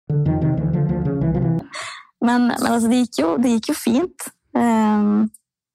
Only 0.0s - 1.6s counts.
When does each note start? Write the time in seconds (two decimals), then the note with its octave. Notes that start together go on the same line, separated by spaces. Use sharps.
0.09 D3
0.25 F2 D#3
0.41 C3 D#3
0.57 D2 E3
0.73 D3 F3
0.89 D2 F3
1.05 C#3
1.21 C2 E3
1.34 C3 F3
1.42 E3